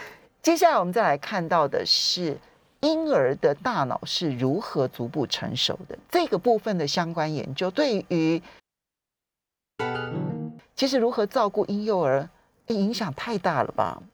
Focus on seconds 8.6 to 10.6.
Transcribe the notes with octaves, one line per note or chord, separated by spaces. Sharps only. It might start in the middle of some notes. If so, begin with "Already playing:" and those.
B2 G4 A4 F#5 B5 F6
G#4 F6 F#6
D3 E3 F#3
D#3 A#3